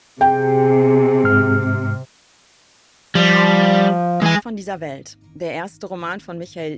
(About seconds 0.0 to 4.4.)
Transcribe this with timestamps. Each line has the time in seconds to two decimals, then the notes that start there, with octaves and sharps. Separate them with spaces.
0.21 C3 G#4 G5
1.24 G#2 F6
3.15 F3 G3
4.22 E3 G#3 G#5